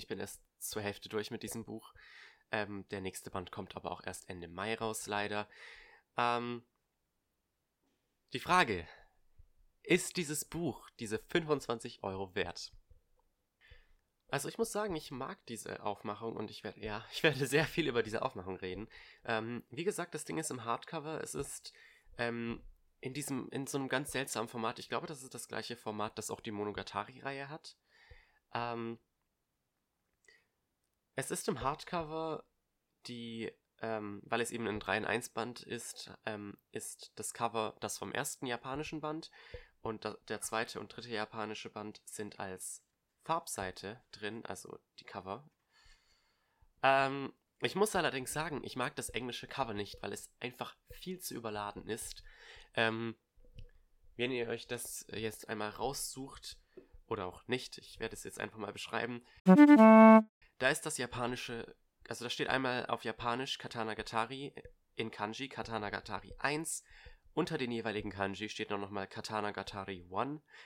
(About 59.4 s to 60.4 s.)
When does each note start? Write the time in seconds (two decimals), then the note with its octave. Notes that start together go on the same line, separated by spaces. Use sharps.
59.46 F#3
59.57 D4
59.67 D4
59.77 A3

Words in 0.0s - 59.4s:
Ich bin erst zur Hälfte durch mit diesem Buch. Ähm, der nächste Band kommt aber auch erst Ende Mai raus, leider. Ähm, die Frage, ist dieses Buch diese 25 Euro wert? Also ich muss sagen, ich mag diese Aufmachung und ich werde, ja, ich werde sehr viel über diese Aufmachung reden. Ähm, wie gesagt, das Ding ist im Hardcover, es ist ähm, in diesem, in so einem ganz seltsamen Format. Ich glaube, das ist das gleiche Format, das auch die Monogatari-Reihe hat. Ähm, es ist im Hardcover die ähm, weil es eben ein 3 in 1 Band ist, ähm, ist das Cover das vom ersten japanischen Band und da, der zweite und dritte japanische Band sind als Farbseite drin, also die Cover. Ähm, ich muss allerdings sagen, ich mag das englische Cover nicht, weil es einfach viel zu überladen ist. Ähm, wenn ihr euch das jetzt einmal raussucht, oder auch nicht, ich werde es jetzt einfach mal beschreiben,